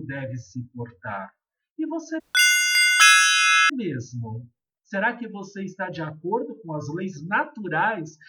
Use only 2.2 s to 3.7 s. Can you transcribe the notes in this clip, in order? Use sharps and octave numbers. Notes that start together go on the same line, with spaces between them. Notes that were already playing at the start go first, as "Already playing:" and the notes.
F#6 C7 F7
C7
E6 F#6 G#6 C7 D#7 E7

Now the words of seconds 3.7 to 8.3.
mesmo? Será que você está de acordo com as leis naturais